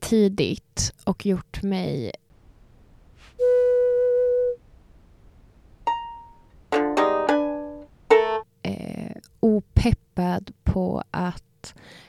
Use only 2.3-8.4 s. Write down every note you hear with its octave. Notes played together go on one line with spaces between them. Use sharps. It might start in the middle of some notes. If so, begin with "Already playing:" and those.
B4
A#5
D3 E3 F3
G3 G#3 B3 D#4
D4 B4 G#5
A3 A4 A#4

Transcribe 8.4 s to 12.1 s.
eh, opeppad på att